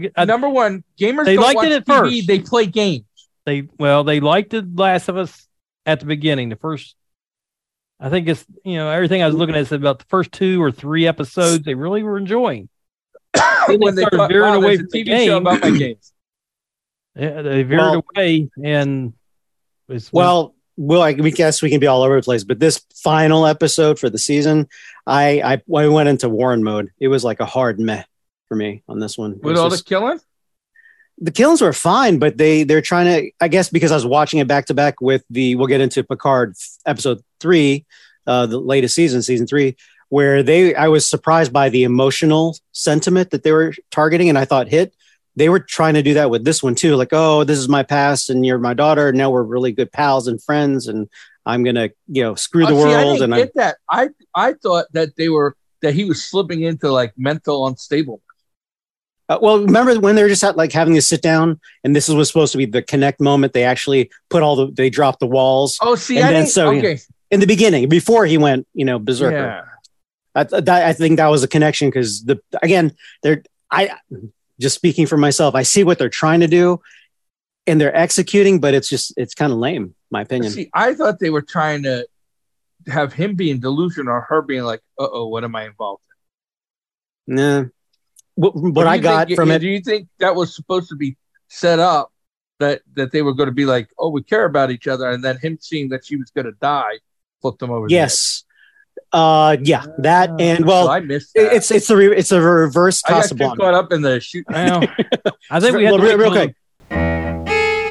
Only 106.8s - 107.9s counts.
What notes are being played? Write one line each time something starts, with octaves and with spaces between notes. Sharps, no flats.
E2
G#4 A4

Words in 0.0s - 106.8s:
Get, I, number one, gamers They don't liked watch it at TV, first. They play games. They well, they liked the Last of Us at the beginning. The first, I think it's you know everything I was looking at said about the first two or three episodes they really were enjoying. Then they when they started thought, veering wow, away there's a from the TV show about my games. Yeah, they veered Well- away, and it's Well, well, I, we guess we can be all over the place, but this final episode for the season, I I, I went into Warren mode. It was like a hard meh for me on this one. With all just- the killing? The killings were fine, but they they're trying to. I guess because I was watching it back to back with the. We'll get into Picard episode three, uh, the latest season, season three, where they. I was surprised by the emotional sentiment that they were targeting, and I thought hit. They were trying to do that with this one too, like, oh, this is my past, and you're my daughter. And now we're really good pals and friends, and I'm gonna, you know, screw the Oh, see, I world. didn't And I, get that. I I thought that they were that he was slipping into like mental unstable. Uh, well, remember when they were just at, like having to sit down, and this was supposed to be the connect moment. They actually put all the they dropped the walls Oh, see, And I then so, okay, in the beginning before he went, you know, berserker. yeah. I, that, I think that was a connection because the again, they're I just speaking for myself. I see what they're trying to do, and they're executing, but it's just it's kind of lame, my opinion. See, I thought they were trying to have him being delusional or her being like, "Uh oh, what am I involved?" In?" Nah. What, in? what I got think- from Do it, Do you think that was supposed to be set up that that they were going to be like, "Oh, we care about each other," and then him seeing that she was going to die flipped him over. yes, uh, yeah, that head. and So well, I missed that. it's it's a re, it's a reverse I got caught up in the shoot. Well, I think we have Well, to real- wait real quick.